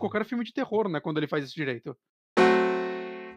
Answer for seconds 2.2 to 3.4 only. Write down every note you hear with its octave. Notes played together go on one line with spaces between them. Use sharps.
F#3 A3 C4 F#4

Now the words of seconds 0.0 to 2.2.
uhum. qualquer filme de terror, né, quando ele faz isso direito.